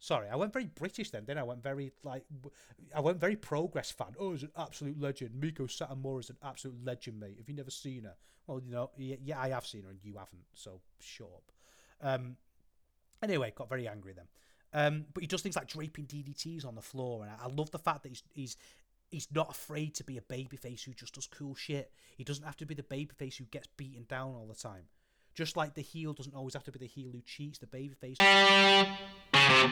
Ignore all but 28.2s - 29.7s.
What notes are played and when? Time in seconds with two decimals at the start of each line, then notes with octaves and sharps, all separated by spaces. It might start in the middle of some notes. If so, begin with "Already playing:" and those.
Already playing: G3
29.35 C#3
29.50 C3